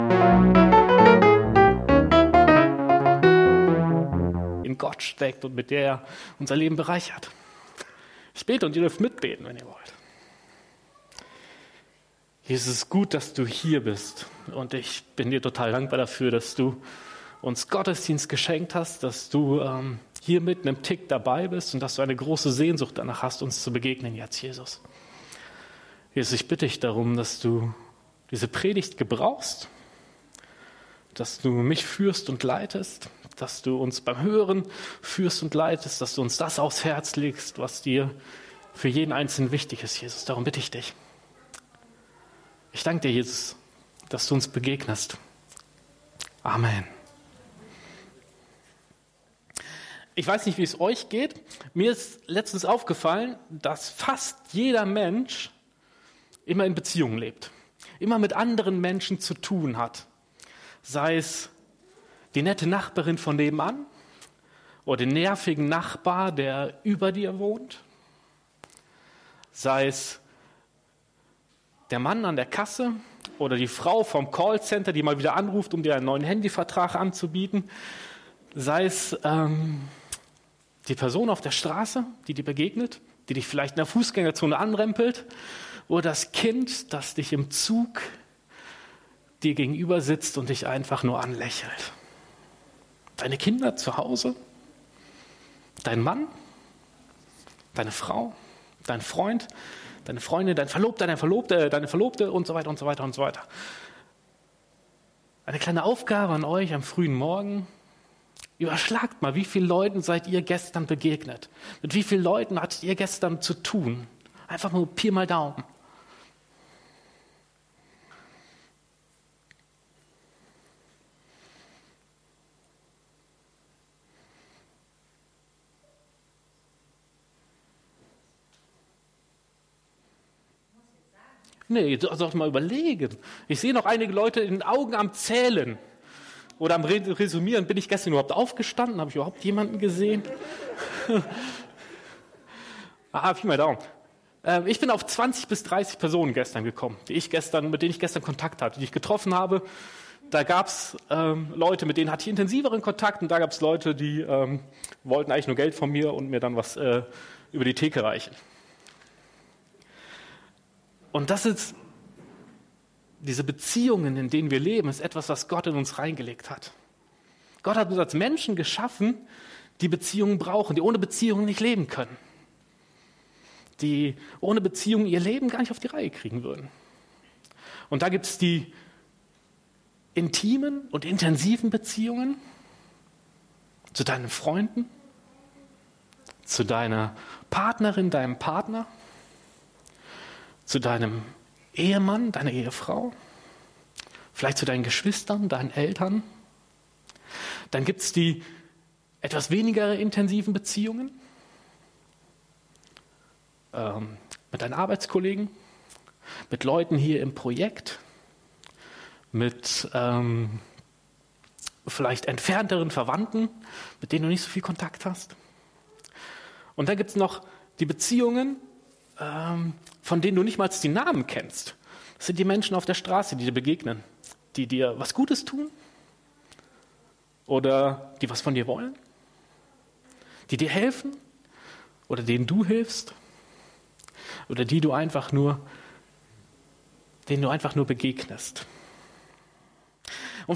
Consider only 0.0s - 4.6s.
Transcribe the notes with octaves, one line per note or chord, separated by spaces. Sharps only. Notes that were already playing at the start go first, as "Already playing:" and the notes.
Already playing: A#2
F#3
F4
B1
F#3 E4
A4
F#3
B4
A2 A4
A#4
A2 G#4
B1
G4
B1
D#2 C#4
D#2 E4
D#2 F4
D#4
C#3 E4
C#3
F4
C#3
F4
E3 F#4
F2
E3
C#3
F2
F2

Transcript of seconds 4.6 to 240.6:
in Gott steckt und mit der er unser Leben bereichert. Ich bete und ihr dürft mitbeten, wenn ihr wollt. Jesus, es ist gut, dass du hier bist. Und ich bin dir total dankbar dafür, dass du uns Gottesdienst geschenkt hast, dass du ähm, hier mitten im Tick dabei bist und dass du eine große Sehnsucht danach hast, uns zu begegnen jetzt, Jesus. Jesus, ich bitte dich darum, dass du diese Predigt gebrauchst, dass du mich führst und leitest, dass du uns beim Hören führst und leitest, dass du uns das aufs Herz legst, was dir für jeden Einzelnen wichtig ist, Jesus. Darum bitte ich dich. Ich danke dir, Jesus, dass du uns begegnest. Amen. Ich weiß nicht, wie es euch geht. Mir ist letztens aufgefallen, dass fast jeder Mensch immer in Beziehungen lebt, immer mit anderen Menschen zu tun hat. Sei es die nette Nachbarin von nebenan oder den nervigen Nachbar, der über dir wohnt. Sei es der Mann an der Kasse oder die Frau vom Callcenter, die mal wieder anruft, um dir einen neuen Handyvertrag anzubieten, sei es ähm, die Person auf der Straße, die dir begegnet, die dich vielleicht in der Fußgängerzone anrempelt, oder das Kind, das dich im Zug dir gegenüber sitzt und dich einfach nur anlächelt. Deine Kinder zu Hause, dein Mann, deine Frau, dein Freund, deine Freundin, dein Verlobter, deine Verlobte, deine Verlobte und so weiter und so weiter und so weiter. Eine kleine Aufgabe an euch am frühen Morgen. Überschlagt mal, wie vielen Leuten seid ihr gestern begegnet? Mit wie vielen Leuten hattet ihr gestern zu tun? Einfach nur Pi mal Daumen. Nee, du sollst mal überlegen. Ich sehe noch einige Leute in den Augen am Zählen oder am Resümieren. Bin ich gestern überhaupt aufgestanden? Habe ich überhaupt jemanden gesehen? Aha, viel mal Daumen. Ähm, ich bin auf 20 bis 30 Personen gestern gekommen, die ich gestern, mit denen ich gestern Kontakt hatte, die ich getroffen habe. Da gab es ähm, Leute, mit denen hatte ich intensiveren Kontakt und da gab es Leute, die ähm, wollten eigentlich nur Geld von mir und mir dann was äh, über die Theke reichen. Und das ist, diese Beziehungen, in denen wir leben, ist etwas, was Gott in uns reingelegt hat. Gott hat uns als Menschen geschaffen, die Beziehungen brauchen, die ohne Beziehungen nicht leben können. Die ohne Beziehungen ihr Leben gar nicht auf die Reihe kriegen würden. Und da gibt es die intimen und intensiven Beziehungen zu deinen Freunden, zu deiner Partnerin, deinem Partner, zu deinem Ehemann, deine Ehefrau, vielleicht zu deinen Geschwistern, deinen Eltern. Dann gibt es die etwas weniger intensiven Beziehungen ähm, mit deinen Arbeitskollegen, mit Leuten hier im Projekt, mit ähm, vielleicht entfernteren Verwandten, mit denen du nicht so viel Kontakt hast. Und dann gibt es noch die Beziehungen, ähm, von denen du nicht mal die Namen kennst. Das sind die Menschen auf der Straße, die dir begegnen, die dir was Gutes tun oder die was von dir wollen, die dir helfen oder denen du hilfst oder die du einfach nur, denen du einfach nur begegnest. Und